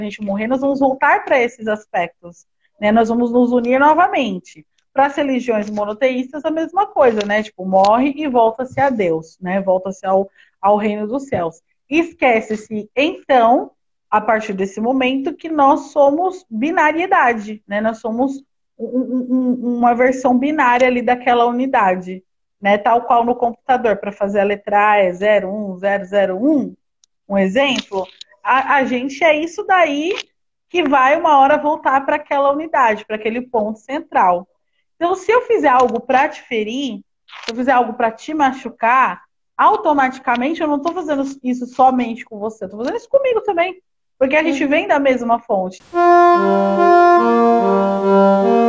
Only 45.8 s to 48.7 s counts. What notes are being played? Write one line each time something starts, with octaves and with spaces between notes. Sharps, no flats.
F4
G3
F4
A#3
G3
G3
A#3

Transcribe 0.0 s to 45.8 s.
gente morrer, nós vamos voltar para esses aspectos, né? Nós vamos nos unir novamente. Para as religiões monoteístas, a mesma coisa, né? Tipo, morre e volta-se a Deus, né? Volta-se ao, ao reino dos céus. Esquece-se, então, a partir desse momento, que nós somos binariedade, né? Nós somos um, uma versão binária ali daquela unidade, né? Tal qual no computador, para fazer a letra A é 01001, um exemplo. A, a gente é isso daí que vai uma hora voltar para aquela unidade, para aquele ponto central. Então, se eu fizer algo para te ferir, se eu fizer algo para te machucar, automaticamente eu não estou fazendo isso somente com você, estou fazendo isso comigo também. Porque a gente uhum. vem da mesma fonte.